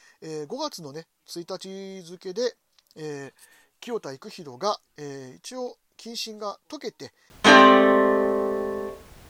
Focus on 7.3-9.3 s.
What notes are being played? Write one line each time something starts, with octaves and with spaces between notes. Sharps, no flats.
G#3 A3 C4 G4 D5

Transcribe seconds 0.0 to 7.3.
えー、5月のね、1日付で、えー、清田育弘が、えー、一応、謹慎が解けて、